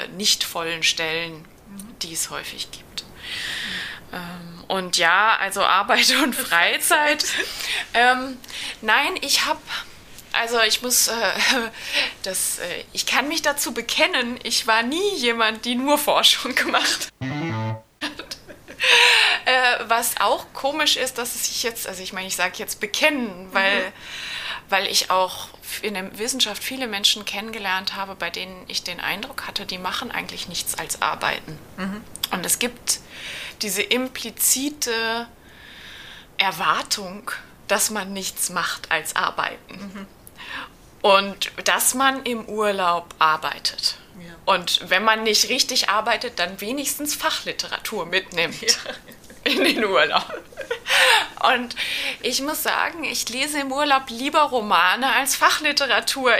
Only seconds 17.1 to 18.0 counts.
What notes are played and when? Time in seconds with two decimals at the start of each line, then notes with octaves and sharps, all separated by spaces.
17.22 C3
17.31 D3
17.40 E3
17.49 A2